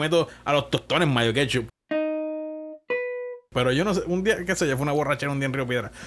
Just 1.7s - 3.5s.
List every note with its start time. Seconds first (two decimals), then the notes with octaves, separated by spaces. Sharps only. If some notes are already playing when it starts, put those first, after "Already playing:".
1.91 D#4
2.90 B4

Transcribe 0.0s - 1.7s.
meto a los tostones mayo ketchup.